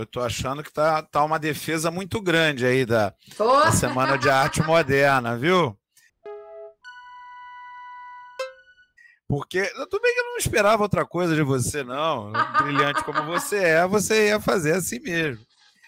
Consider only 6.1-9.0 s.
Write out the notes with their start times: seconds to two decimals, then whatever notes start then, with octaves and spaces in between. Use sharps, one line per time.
6.26 G#4 E5
6.84 B5 F#6
8.39 C5 E6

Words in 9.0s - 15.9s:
Porque, tudo bem que eu não esperava outra coisa de você, não. Brilhante como você é, você ia fazer assim mesmo.